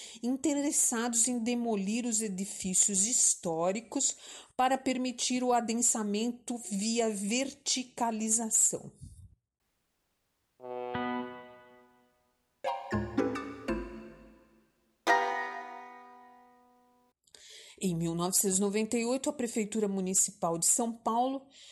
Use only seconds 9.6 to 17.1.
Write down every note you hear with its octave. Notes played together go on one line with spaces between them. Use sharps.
B2
B3
C5 C#5 F5 G5 A#5 C6
D2 A2 G#3 F4 G#6 A6
C4 C#4 E4 G4 A4 B4
D6 D#6 F#6 A6 C#7 E7
G#1 A3 E4 F4 C5 E7
B3 G4 F5 A#5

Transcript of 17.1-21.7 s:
Em 1998, a Prefeitura Municipal de São Paulo